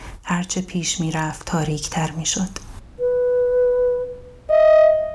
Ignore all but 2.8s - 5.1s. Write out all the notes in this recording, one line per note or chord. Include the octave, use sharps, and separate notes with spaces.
B4
D#5 E5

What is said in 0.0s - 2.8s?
هرچه پیش می رفت تاریکتر می شد.